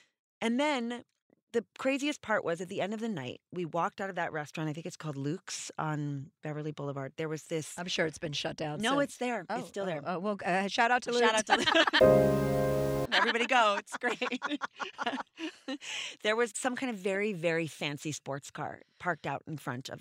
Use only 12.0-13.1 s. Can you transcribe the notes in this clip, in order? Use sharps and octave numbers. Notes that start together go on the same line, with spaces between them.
C#2 C#3 G3 C5 D#5